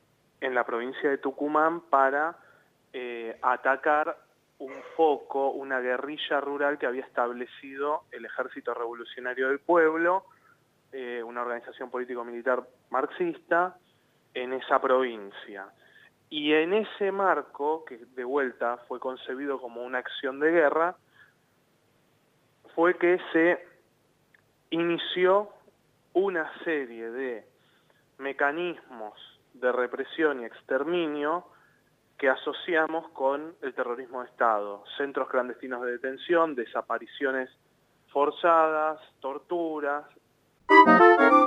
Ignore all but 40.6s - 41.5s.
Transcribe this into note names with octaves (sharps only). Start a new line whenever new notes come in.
D#4 E4 G4 B5
C3 F#3 A#3 D#4
F4 A4
A3 C4 D#4 A#4 C#5 F5
C4 D4 E4 D6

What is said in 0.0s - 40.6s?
en la provincia de Tucumán para eh, atacar un foco, una guerrilla rural que había establecido el Ejército Revolucionario del Pueblo, eh, una organización político-militar marxista, en esa provincia. Y en ese marco, que de vuelta fue concebido como una acción de guerra, fue que se inició una serie de mecanismos de represión y exterminio que asociamos con el terrorismo de Estado, centros clandestinos de detención, desapariciones forzadas, torturas,